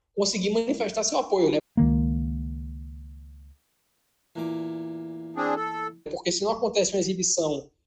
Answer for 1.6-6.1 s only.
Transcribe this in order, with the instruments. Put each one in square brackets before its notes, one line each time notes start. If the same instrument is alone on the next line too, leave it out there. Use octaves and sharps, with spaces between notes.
[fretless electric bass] C#2 D#3 A#3
[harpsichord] E2 A#2 D6
[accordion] C4 D4 G#4
A4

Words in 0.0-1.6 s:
conseguir manifestar seu apoio, né?